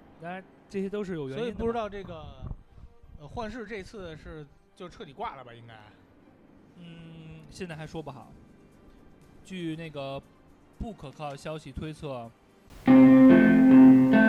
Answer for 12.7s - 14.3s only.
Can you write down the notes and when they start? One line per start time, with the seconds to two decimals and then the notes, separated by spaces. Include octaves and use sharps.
12.88 C3 C4
13.29 F3 A3
13.71 C3
14.13 A3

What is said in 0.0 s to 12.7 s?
当然，这些都是有原因的。所以不知道这个呃幻视这次是就彻底挂了吧？应该嗯，现在还说不好。据那个不可靠消息推测，